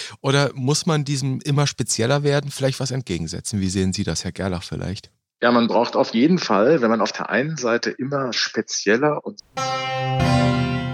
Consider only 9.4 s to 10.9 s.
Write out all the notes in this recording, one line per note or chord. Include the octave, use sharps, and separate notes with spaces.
C3 C4
E2 B2 G3 F4